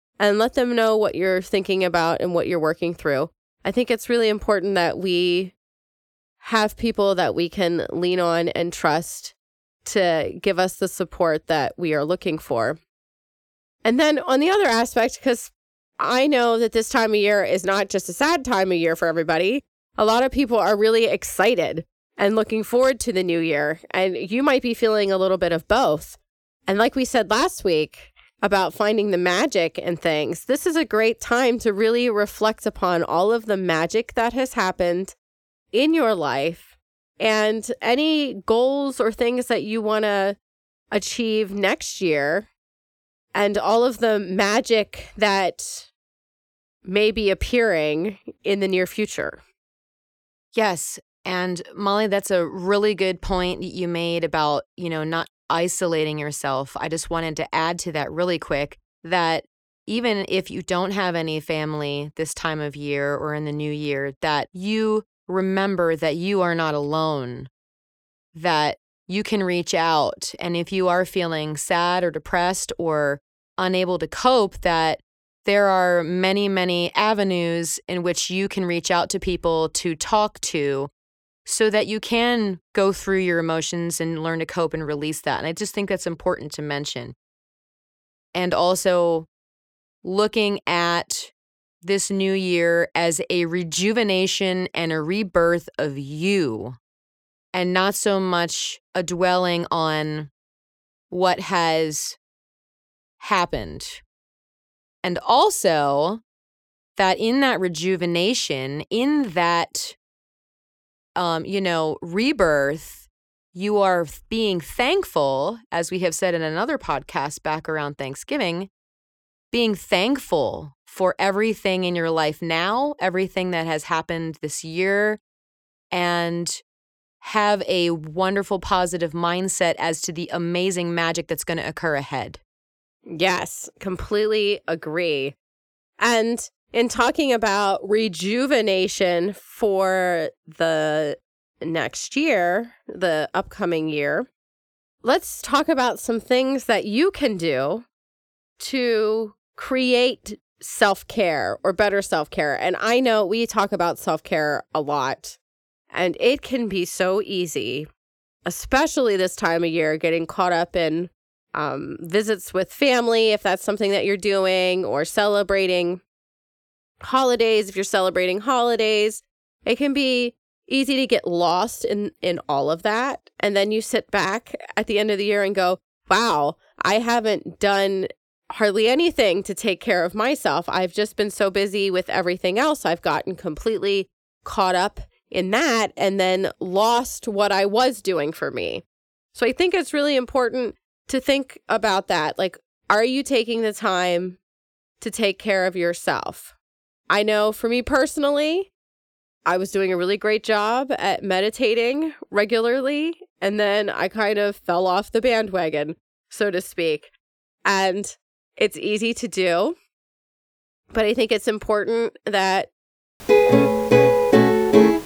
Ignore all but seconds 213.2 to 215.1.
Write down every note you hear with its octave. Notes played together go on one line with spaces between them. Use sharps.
G#4 B4
B2 A3 C#4
B2 A3 C#4 G#4 B4
B2 A3 C#4 F#4 A4
D#3 A3 C#4 E4 G#4